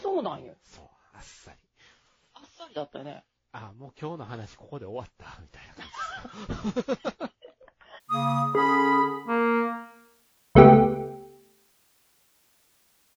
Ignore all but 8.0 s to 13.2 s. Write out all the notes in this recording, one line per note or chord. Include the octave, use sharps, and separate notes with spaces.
C#3 A#3 D#6
D3 C#4 G#4 B5
A#3
C#2 A3 B3 G4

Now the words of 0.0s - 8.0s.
そうなんよ。そう、あっさり。あっさりだったよね。あ、もう今日の話ここで終わった、みたいな感じ。